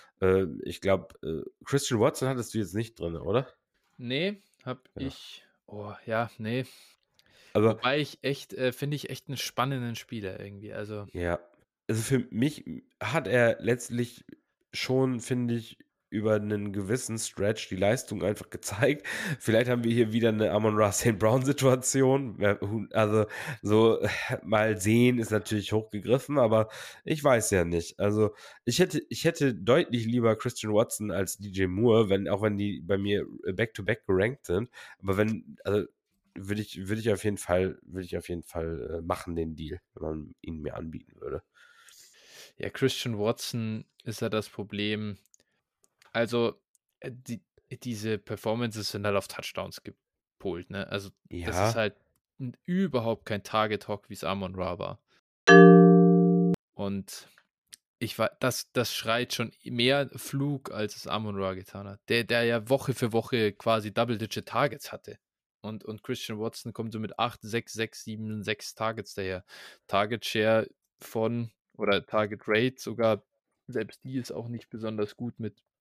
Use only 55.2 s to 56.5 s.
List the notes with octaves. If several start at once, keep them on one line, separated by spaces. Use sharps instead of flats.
F3 D4 G4 A#4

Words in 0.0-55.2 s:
Äh, ich glaube, äh, Christian Watson hattest du jetzt nicht drin, oder? Nee, hab ja. ich. Oh ja, nee. Also, Wobei ich echt, äh, finde ich echt einen spannenden Spieler irgendwie. Also. Ja. Also für mich hat er letztlich schon, finde ich, über einen gewissen Stretch die Leistung einfach gezeigt. Vielleicht haben wir hier wieder eine Amon Ra St. Brown Situation. Also so mal sehen ist natürlich hochgegriffen, aber ich weiß ja nicht. Also ich hätte ich hätte deutlich lieber Christian Watson als DJ Moore, wenn auch wenn die bei mir back to back gerankt sind, aber wenn also würde ich würde ich auf jeden Fall würde ich auf jeden Fall äh, machen den Deal, wenn man ihn mir anbieten würde. Ja, Christian Watson ist ja das Problem also, äh, die, diese Performances sind halt auf Touchdowns gepolt, ne? Also, ja. das ist halt überhaupt kein Target-Hock, wie es Amon Ra war.